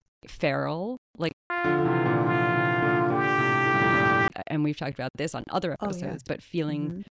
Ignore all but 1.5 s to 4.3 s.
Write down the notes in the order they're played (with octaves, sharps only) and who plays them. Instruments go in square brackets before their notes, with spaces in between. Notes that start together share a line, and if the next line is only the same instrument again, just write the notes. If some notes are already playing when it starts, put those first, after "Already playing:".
Already playing: [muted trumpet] F4
[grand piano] D3 F3
D3
[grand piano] C3 E3 [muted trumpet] F4
[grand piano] A#2 D3
[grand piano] D3 F3 [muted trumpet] F4
[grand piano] C3 E3
A#2 D3
[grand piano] A#2 D3 [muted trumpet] G4
[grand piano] A2 C3
A2
G2
F2 A2
G2 A#2